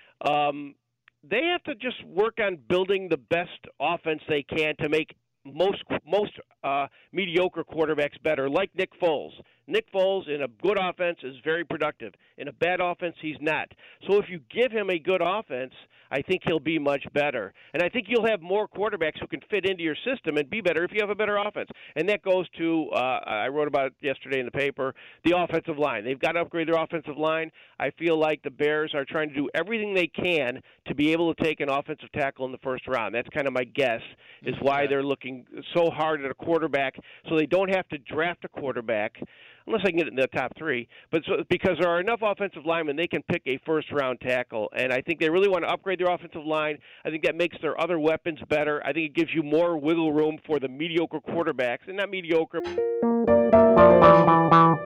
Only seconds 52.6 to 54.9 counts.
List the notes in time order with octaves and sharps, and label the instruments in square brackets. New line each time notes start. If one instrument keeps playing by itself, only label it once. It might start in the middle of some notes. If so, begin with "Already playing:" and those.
Already playing: [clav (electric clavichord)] F4
A#4
A#3
[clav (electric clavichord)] A#3 [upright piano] D5
[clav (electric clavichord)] A#3 [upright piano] E5
[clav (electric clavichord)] F3 [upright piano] D5
[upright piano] C5
[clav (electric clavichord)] E3 [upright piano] D5
[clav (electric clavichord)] E3
E3